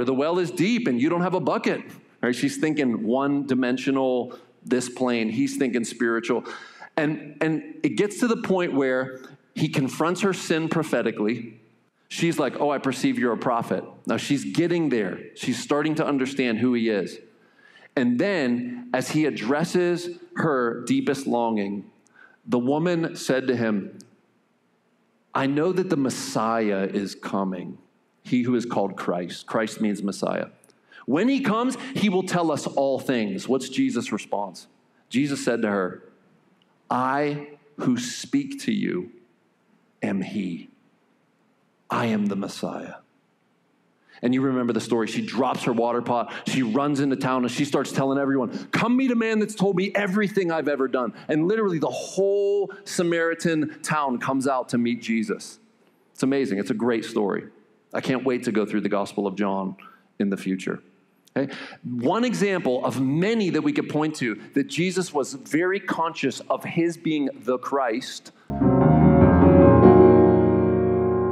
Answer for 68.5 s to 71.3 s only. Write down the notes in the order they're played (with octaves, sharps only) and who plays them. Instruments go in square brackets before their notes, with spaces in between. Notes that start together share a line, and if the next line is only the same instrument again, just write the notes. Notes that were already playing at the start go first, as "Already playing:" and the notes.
Already playing: [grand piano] C#2
C3 F#3
D#2
C#3 F#3
F2
D#3 F#3 C#4 G#4
A#2
F#3 A#3 D#4 F#4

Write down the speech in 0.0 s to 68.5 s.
The well is deep, and you don't have a bucket. Right? She's thinking one dimensional, this plane. He's thinking spiritual. And, and it gets to the point where he confronts her sin prophetically she's like, Oh, I perceive you're a prophet. Now she's getting there. She's starting to understand who he is. And then, as he addresses her deepest longing, the woman said to him, I know that the Messiah is coming, he who is called Christ. Christ means Messiah. When he comes, he will tell us all things. What's Jesus' response? Jesus said to her, I who speak to you am he. I am the Messiah. And you remember the story. She drops her water pot. She runs into town and she starts telling everyone, Come meet a man that's told me everything I've ever done. And literally, the whole Samaritan town comes out to meet Jesus. It's amazing. It's a great story. I can't wait to go through the Gospel of John in the future. Okay? One example of many that we could point to that Jesus was very conscious of his being the Christ,